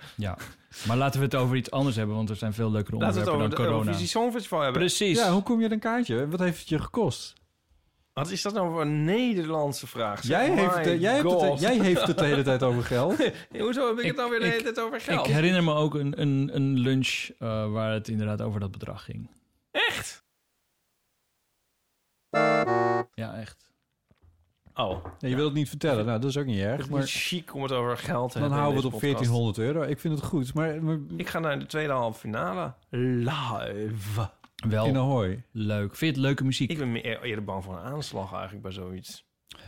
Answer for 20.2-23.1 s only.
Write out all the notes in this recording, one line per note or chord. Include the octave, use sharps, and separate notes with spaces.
D#3 A3 D5 F5 E6
A#2 F#4